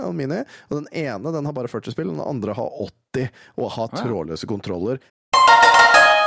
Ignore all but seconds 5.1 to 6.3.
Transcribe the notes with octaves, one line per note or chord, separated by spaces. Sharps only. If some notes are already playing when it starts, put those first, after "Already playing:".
C6
F5 A#5
F5 A#5
C6
F5 A#5
D#5 G#5